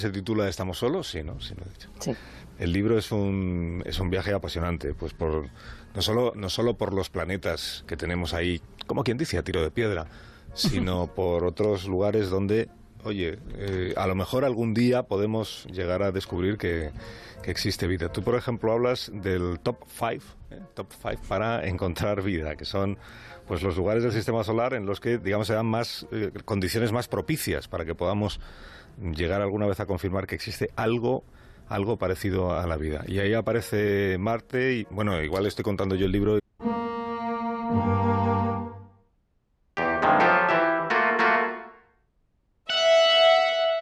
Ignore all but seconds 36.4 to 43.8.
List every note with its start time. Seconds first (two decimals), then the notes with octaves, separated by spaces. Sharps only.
36.62 A#3
37.71 G2 A#3
39.77 E2 G4
40.02 G2 C3 D#3 F3 G#3
40.20 F3 F#3 F4 G4 A4
40.49 E3 G4 E5
40.90 A3 A#3 F4 F#4
41.19 A3 A#3 F4 F#4
42.70 E5 F#5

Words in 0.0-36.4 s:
se titula ¿Estamos solos? Sí, ¿no? Sí, lo he dicho. Sí. El libro es un, es un viaje apasionante, pues por, no, solo, no solo por los planetas que tenemos ahí, como quien dice, a tiro de piedra, sino por otros lugares donde, oye, eh, a lo mejor algún día podemos llegar a descubrir que, que existe vida. Tú, por ejemplo, hablas del top 5, top 5 para encontrar vida, que son pues los lugares del sistema solar en los que, digamos, se dan más eh, condiciones más propicias para que podamos llegar alguna vez a confirmar que existe algo algo parecido a la vida. Y ahí aparece Marte y, bueno, igual estoy contando yo el libro